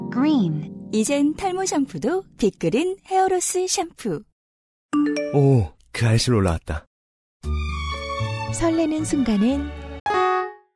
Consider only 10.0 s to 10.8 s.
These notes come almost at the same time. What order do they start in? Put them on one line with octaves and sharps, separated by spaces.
G#5 G#4 F#4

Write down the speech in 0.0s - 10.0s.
Green 이젠 탈모 샴푸도 빅그린 헤어로스 샴푸. 오, 그 알실 올라왔다. 설레는 순간엔